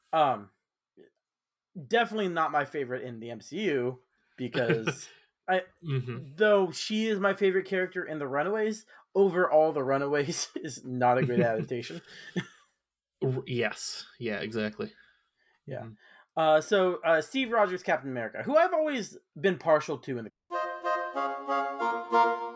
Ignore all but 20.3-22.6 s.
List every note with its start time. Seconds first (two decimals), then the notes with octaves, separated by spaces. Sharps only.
20.51 F4 C5 D#5
20.83 F4 C5 D#5
21.15 C#4 G#4 C#5 F5
21.47 C#4 G#4 C#5 F5
21.79 A#3 F4 A#4 F5
22.12 A#3 F4 A#4 F5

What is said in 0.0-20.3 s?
Um, definitely not my favorite in the MCU because hmm though she is my favorite character in the Runaways, overall the Runaways is not a great adaptation. Yes. Yeah. Exactly. Uh, so uh, Steve Rogers, Captain America, who I've always been partial to in the